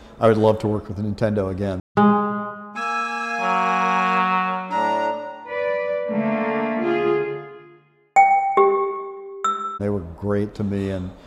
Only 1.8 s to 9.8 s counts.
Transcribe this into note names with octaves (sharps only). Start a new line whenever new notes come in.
G#3
A#3 G#5 E6
F#3 A#4
A2 D4 A#5
B4 D5
D3 A3 A#3
F4 G#4
G5
G4
E6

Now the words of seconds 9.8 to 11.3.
They were great to me and